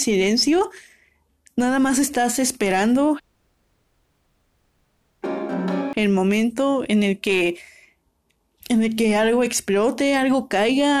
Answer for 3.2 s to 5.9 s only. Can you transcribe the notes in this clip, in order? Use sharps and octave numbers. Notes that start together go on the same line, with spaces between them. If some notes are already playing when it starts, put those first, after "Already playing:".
G#3 A#3 C#4 F4 G4
A2 F#3 G3 C4
C#4 C#5 D5 G#5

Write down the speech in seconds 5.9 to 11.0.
el momento en el que en el que algo explote, algo caiga,